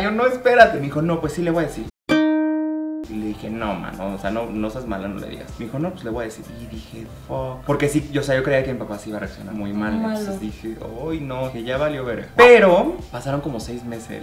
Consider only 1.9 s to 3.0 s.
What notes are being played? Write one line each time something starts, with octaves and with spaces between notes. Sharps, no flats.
D#4 D6